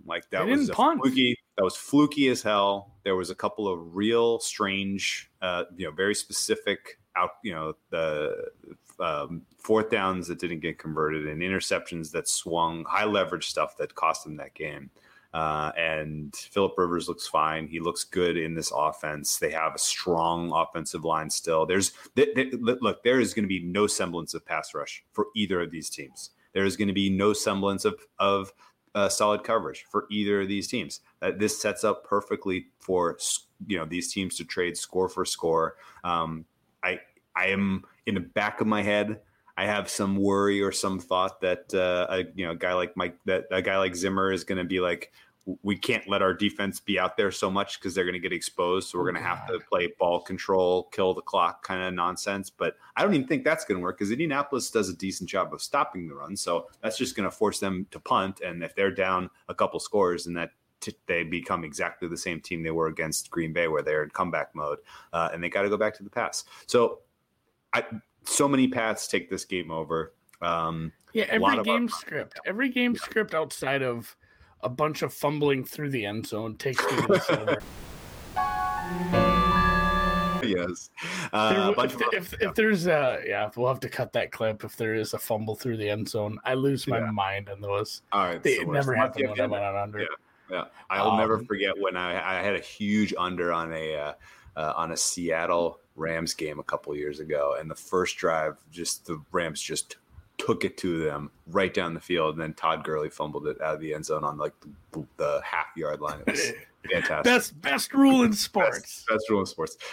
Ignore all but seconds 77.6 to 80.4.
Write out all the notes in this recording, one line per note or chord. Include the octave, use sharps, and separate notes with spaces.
F#5 G#5 C#6
F3 F#3 A5
A1 F4 B4 C#5 D5 A5
D1 B5 G#6